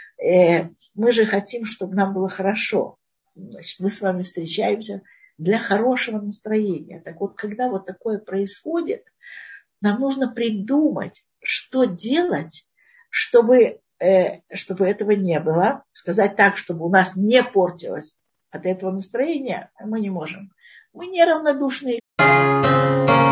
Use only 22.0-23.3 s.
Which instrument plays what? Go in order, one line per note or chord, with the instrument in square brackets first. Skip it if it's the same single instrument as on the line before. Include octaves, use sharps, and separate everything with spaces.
[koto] C#3 F4 G#4
C#3 C4
C#3 A#3 C#4